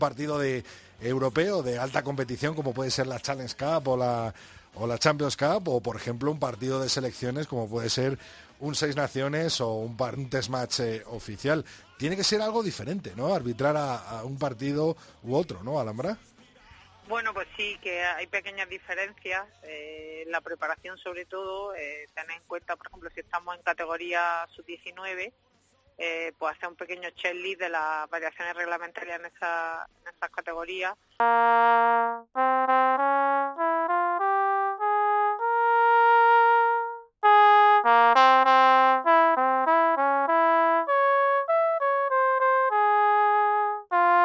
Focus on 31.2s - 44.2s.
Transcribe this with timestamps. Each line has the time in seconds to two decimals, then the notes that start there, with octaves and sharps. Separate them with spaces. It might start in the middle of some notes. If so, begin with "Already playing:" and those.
Already playing: A#3
32.37 C4
32.68 C4
32.98 C#4
33.58 E4
33.89 F4
34.19 G4
34.81 G#4
35.41 A#4
37.24 G#4
37.85 A#3
38.15 C4
38.45 C4
39.06 E4
39.37 C4
39.67 E4
39.97 C#4
40.28 E4
40.88 C#5
41.49 E5
41.80 C#5
42.11 C5
42.40 C5
42.71 G#4
43.92 F4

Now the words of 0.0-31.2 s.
partido de europeo de alta competición como puede ser la Challenge Cup o la o la Champions Cup o por ejemplo un partido de selecciones como puede ser un Seis Naciones o un, un test match eh, oficial. Tiene que ser algo diferente, ¿no? Arbitrar a, un partido u otro, ¿no, Alhambra? Bueno, pues sí, que hay pequeñas diferencias eh, la preparación, sobre todo, eh, tener en cuenta, por ejemplo, si estamos en categoría sub-19, eh, pues hacer un pequeño checklist de las variaciones reglamentarias en, esa, esas categorías,